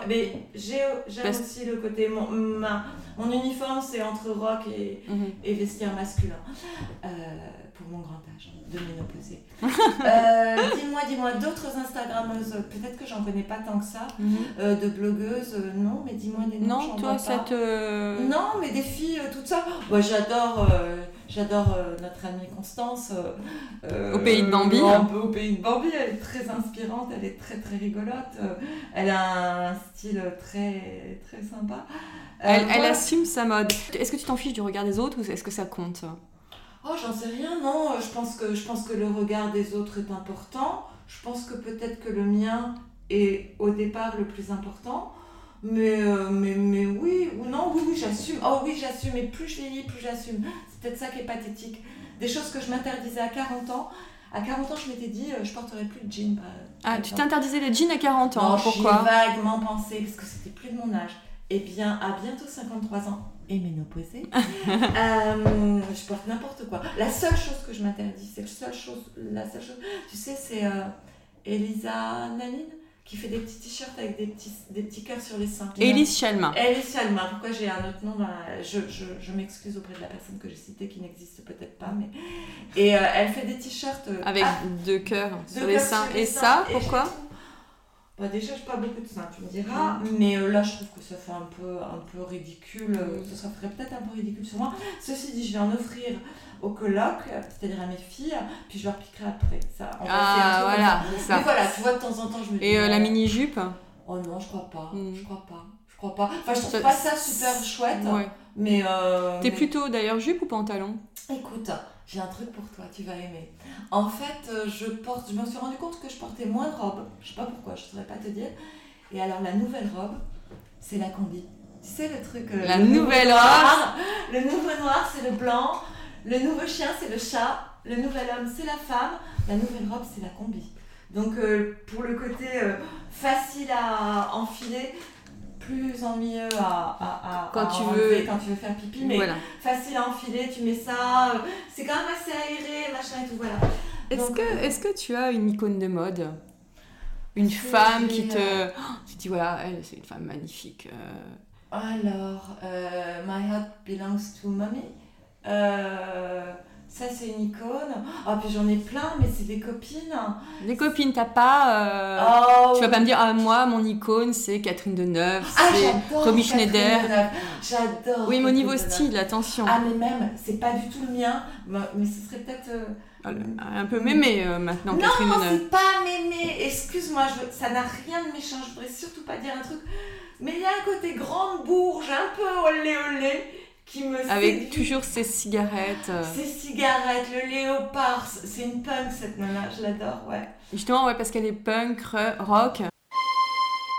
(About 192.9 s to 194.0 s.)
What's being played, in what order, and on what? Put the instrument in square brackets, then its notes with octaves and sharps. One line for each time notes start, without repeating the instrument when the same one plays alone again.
[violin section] C6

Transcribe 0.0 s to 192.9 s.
Mais j'ai, j'aime Parce- aussi le côté. Mon, ma- mon uniforme, c'est entre rock et, Mhm. et vestiaire masculin. Euh, pour mon grand âge, de ménopausée. euh, dis-moi, dis-moi, d'autres Instagrammeuses, peut-être que j'en connais pas tant que ça, Mhm. de blogueuses, non, mais dis-moi des noms. Non, toi ça te Non, mais des filles, toutes ça. Moi, j'adore, j'adore euh, notre amie Constance. euh, euh, Au pays de Bambi. Un peu au pays de Bambi. Elle est très inspirante, elle est très très rigolote. euh, elle a un style très très sympa. Euh, Elle, assume sa mode. Est-ce que tu t'en fiches du regard des autres ou est-ce que ça compte? Oh, j'en sais rien, non. Je pense, que, je pense que le regard des autres est important. Je pense que peut-être que le mien est au départ le plus important. Mais, euh, mais, mais oui, ou non, oui, oui, j'assume. Oh oui, j'assume. Et plus je vieillis, plus j'assume. C'est peut-être ça qui est pathétique. Des choses que je m'interdisais à 40 ans. À 40 ans, je m'étais dit, euh, je porterai plus de jeans. par- Ah, tu t'interdisais les jeans à 40 ans. Non, j'y ai Pourquoi? vaguement pensé, parce que c'était plus de mon âge. Eh bien, à bientôt 53 ans, et ménopausée, euh, je porte n'importe quoi. La seule chose que je m'interdis, c'est la seule chose, la seule chose, tu sais, c'est euh, Elisa Naline qui fait des petits t-shirts avec des petits, des petits cœurs sur les seins. Élise Chalma. Elise Salma, pourquoi j'ai un autre nom dans la- Je, je, je m'excuse auprès de la personne que j'ai citée qui n'existe peut-être pas, mais. Et euh, elle fait des t-shirts. euh, Avec ah, deux cœurs sur les seins. Et ça, pourquoi? Bah déjà, j'ai pas beaucoup de seins, tu me diras, mais euh, là, je trouve que ça fait un peu, un peu ridicule. euh, Ça ferait peut-être un peu ridicule sur moi. Ceci dit, je vais en offrir aux colocs, c'est-à-dire à mes filles, puis je leur piquerai après. Ça, Ah, voilà, ça. ça. Mais voilà, tu vois, de temps en temps, je me dis. Et euh, la mini-jupe Oh non, je crois pas. Mm. Je crois pas. Je crois pas. Enfin, je trouve Ça- pas ça super chouette, Ouais. mais. Euh, T'es mais- plutôt d'ailleurs jupe ou pantalon? Écoute, j'ai un truc pour toi, tu vas aimer. En fait, euh, je porte, je me suis rendu compte que je portais moins de robes. Je sais pas pourquoi, je saurais pas te dire. Et alors la nouvelle robe, c'est la combi. Tu sais le truc. euh, La le nouveau nouvelle noir. Le nouveau noir, c'est le blanc. Le nouveau chien, c'est le chat. Le nouvel homme, c'est la femme. La nouvelle robe, c'est la combi. Donc euh, pour le côté euh, facile à enfiler, plus ennuyeux à, à, à- Quand à tu enlever veux- quand tu veux faire pipi, mais Voilà. facile à enfiler, tu mets ça, euh, c'est quand même assez aéré, machin et tout, voilà. Est-ce que, euh, est-ce que tu as une icône de mode? Une femme qui te. euh, Oh, tu te dis, voilà, elle, c'est une femme magnifique. euh. Alors, euh, My Heart Belongs to Mommy. Euh, ça, c'est une icône. Ah, puis j'en ai plein, mais c'est des copines. Des copines, t'as pas. euh, Oh, Tu vas pas me dire, ah, moi, mon icône, c'est Catherine Deneuve, Ah, c'est j'adore Romy Catherine Schneider. J'adore. Oui, mais au Catherine niveau style, attention. Ah, mais même, c'est pas du tout le mien, mais ce serait peut-être. euh, Un peu mémé euh, maintenant, Catherine Non, Deneuve. c'est pas mémé. Excuse-moi, je- ça n'a rien de méchant. Je voudrais surtout pas dire un truc. Mais il y a un côté grande bourge, un peu olé olé, qui me Avec séduit. toujours ses cigarettes. euh. Ses cigarettes, le léopard, c'est une punk cette nana, je l'adore, ouais. Justement, ouais, parce qu'elle est punk, re- rock.